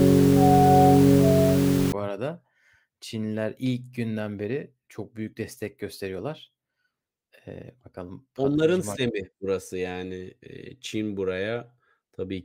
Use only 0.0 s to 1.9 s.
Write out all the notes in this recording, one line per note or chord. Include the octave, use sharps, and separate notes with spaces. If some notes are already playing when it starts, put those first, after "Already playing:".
Already playing: F#2 C#3 F#3
F#5
E5